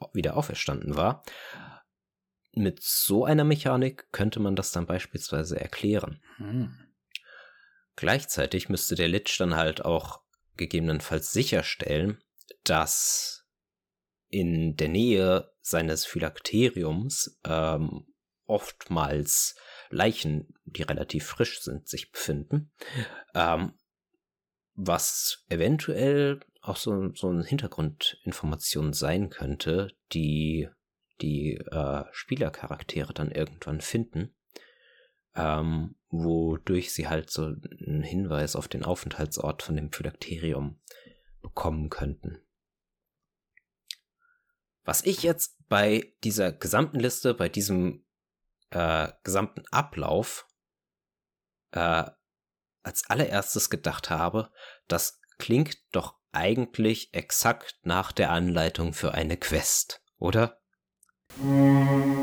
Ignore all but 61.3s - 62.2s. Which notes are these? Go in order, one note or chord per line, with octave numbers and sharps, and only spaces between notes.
C#3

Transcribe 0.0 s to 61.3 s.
wieder auferstanden war. Mit so einer Mechanik könnte man das dann beispielsweise erklären. Mhm. Gleichzeitig müsste der Lich dann halt auch gegebenenfalls sicherstellen, dass in der Nähe seines Phylakteriums ähm, oftmals Leichen, die relativ frisch sind, sich befinden. Ähm, was eventuell auch so, so eine Hintergrundinformation sein könnte, die die äh, Spielercharaktere dann irgendwann finden, ähm, wodurch sie halt so einen Hinweis auf den Aufenthaltsort von dem Phylakterium bekommen könnten. Was ich jetzt bei dieser gesamten Liste, bei diesem äh, gesamten Ablauf äh, als allererstes gedacht habe, das klingt doch eigentlich exakt nach der Anleitung für eine Quest, oder?